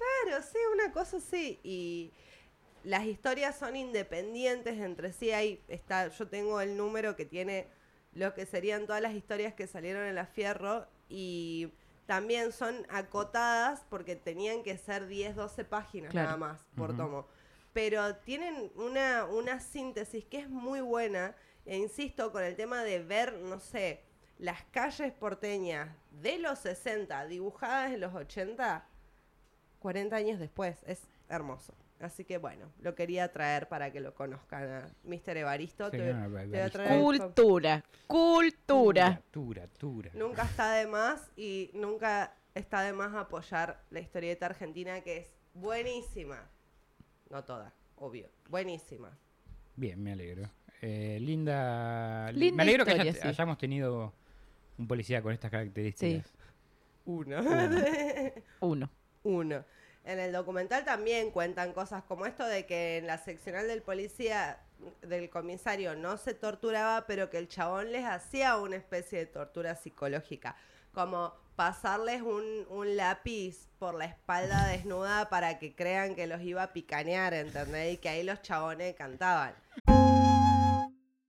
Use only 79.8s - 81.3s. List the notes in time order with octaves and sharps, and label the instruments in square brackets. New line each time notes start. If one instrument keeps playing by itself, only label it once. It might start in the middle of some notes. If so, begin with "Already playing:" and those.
[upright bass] F#2 A#3 [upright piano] C4 [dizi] G#5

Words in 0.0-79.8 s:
Claro, sí, una cosa así. Y las historias son independientes entre sí. Ahí está, yo tengo el número que tiene lo que serían todas las historias que salieron en la Fierro y también son acotadas porque tenían que ser 10, 12 páginas Claro. nada más por tomo. Pero tienen una, una síntesis que es muy buena. E insisto, con el tema de ver, no sé, las calles porteñas de los 60 dibujadas en los 80, 40 años después. Es hermoso. Así que bueno, lo quería traer para que lo conozcan a Mr. Evaristo. Sí, Te- no, te voy a Evaristo. traer- Cultura, cultura. Tura, tura. Nunca está de más y nunca está de más apoyar la historieta argentina que es buenísima. No toda, obvio. Buenísima. Bien, me alegro. Eh, linda. Linda me alegro que haya- sí. hayamos tenido un policía con estas características. Uno. Uno. Uno. En el documental también cuentan cosas como esto de que en la seccional del policía, del comisario, no se torturaba, pero que el chabón les hacía una especie de tortura psicológica. Como pasarles un, un lápiz por la espalda desnuda para que crean que los iba a picanear, ¿entendés? Y que ahí los chabones cantaban.